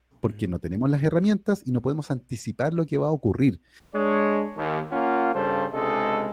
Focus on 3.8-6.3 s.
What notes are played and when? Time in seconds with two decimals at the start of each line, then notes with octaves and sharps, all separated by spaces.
3.94 G#3 D4 C#5
4.56 D#2
4.91 A#3 C#4 F4 F5 F#5
5.34 G2 C#3 G3 A4 C5
5.73 C#2 C3 G#3 D4 A4 D#5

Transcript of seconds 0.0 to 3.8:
porque no tenemos las herramientas y no podemos anticipar lo que va a ocurrir.